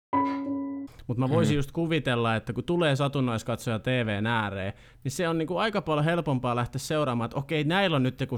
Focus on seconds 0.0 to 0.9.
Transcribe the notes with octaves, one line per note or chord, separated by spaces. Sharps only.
C#4 B5
C#4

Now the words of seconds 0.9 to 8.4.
Mutta mä voisin mm. just kuvitella, että kun tulee satunnaiskatsoja TVn ääreen, niin se on niinku aika paljon helpompaa lähteä seuraamaan, että okei, näillä on nyt joku